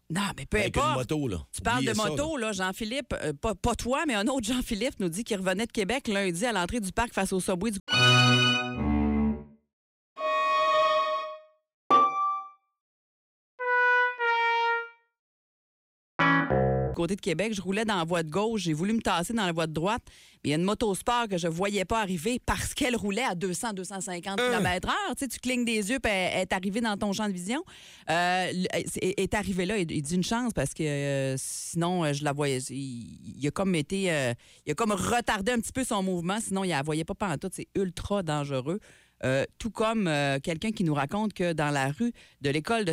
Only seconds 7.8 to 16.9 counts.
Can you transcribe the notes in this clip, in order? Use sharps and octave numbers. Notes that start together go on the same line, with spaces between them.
B2 D#6 F#6
D2
D#5 C#6
D6
B4
A#4
E3 C#4 D5
C2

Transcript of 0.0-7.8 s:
Non, mais peu Avec importe. une moto, là. Tu parles de ça, moto, là, Jean-Philippe, euh, pas, pas toi, mais un autre Jean-Philippe nous dit qu'il revenait de Québec lundi à l'entrée du parc face au subway du